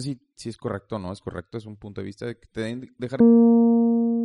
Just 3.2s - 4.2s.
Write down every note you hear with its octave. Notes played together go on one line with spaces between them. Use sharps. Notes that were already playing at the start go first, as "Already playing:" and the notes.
Already playing: A#3